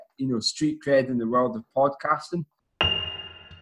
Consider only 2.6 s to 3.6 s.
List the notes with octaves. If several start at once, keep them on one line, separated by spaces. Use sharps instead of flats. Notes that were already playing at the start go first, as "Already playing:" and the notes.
F7